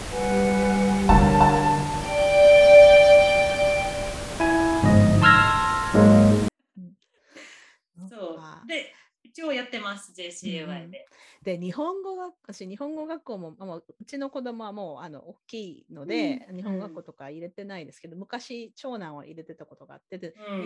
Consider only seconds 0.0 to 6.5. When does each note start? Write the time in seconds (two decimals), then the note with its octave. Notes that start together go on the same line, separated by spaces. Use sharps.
0.11 G3 B4 F#5 G#5
1.09 D3 D4 A#4 C#5 A5
1.40 A5
2.01 D5 G5
4.40 E4 G#5
4.82 G1 G#2 F3 D#5
5.22 A5 C6 E6 F6 G#6 A#6
5.94 G#2 F#3 G#3 A#3